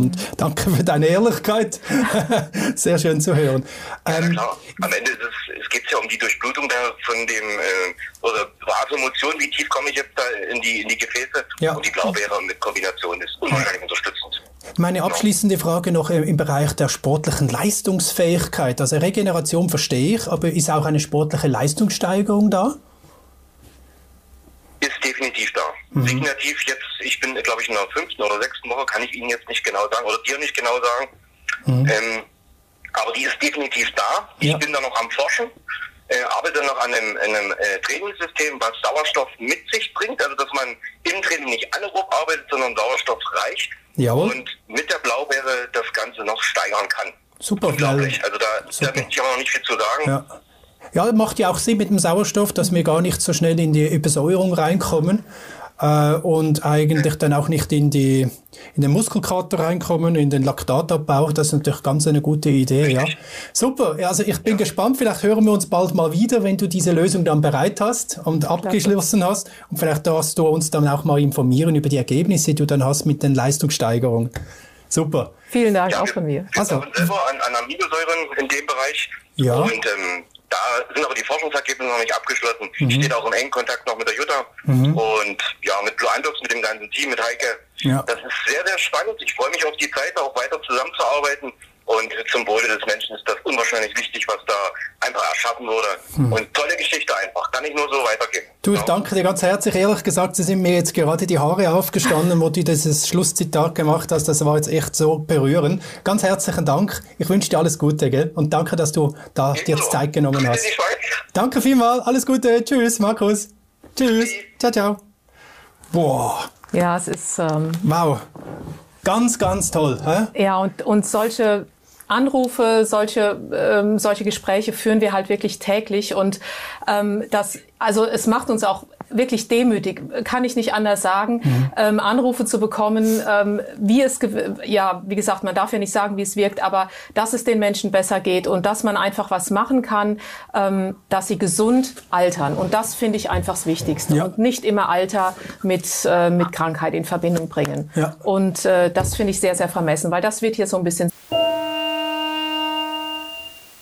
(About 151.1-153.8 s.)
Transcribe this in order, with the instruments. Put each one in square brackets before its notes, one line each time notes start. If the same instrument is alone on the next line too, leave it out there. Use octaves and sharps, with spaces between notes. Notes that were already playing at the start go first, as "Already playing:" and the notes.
[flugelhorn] D#4 [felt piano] E5 [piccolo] F7